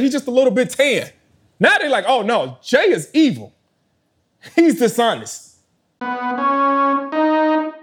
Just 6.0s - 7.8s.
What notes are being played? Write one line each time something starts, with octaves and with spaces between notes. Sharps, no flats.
B3
C#4
D#4